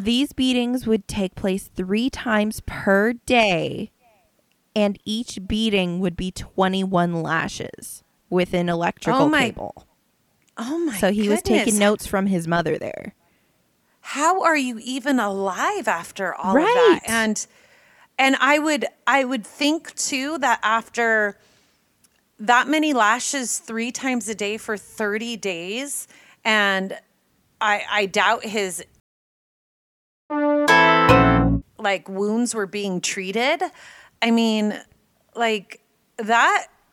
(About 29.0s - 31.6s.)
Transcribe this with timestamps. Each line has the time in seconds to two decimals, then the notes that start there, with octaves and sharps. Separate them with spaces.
30.31 D4
30.68 E3 C4 E4 A4
31.09 A#1 C#4 B4 C5 F#5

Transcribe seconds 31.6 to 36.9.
like wounds were being treated. I mean, like that